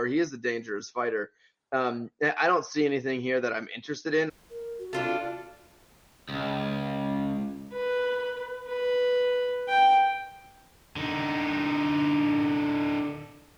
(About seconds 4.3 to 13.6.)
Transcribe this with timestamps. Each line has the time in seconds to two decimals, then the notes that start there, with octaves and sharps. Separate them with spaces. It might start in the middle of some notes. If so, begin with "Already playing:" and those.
4.50 A#4
4.79 F#4
4.93 D4 F4 A4
6.29 C#2
7.73 B4
8.67 B4
9.69 G5
10.96 D3 D#4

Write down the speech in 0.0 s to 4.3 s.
He is a dangerous fighter. Um, I don't see anything here that I'm interested in.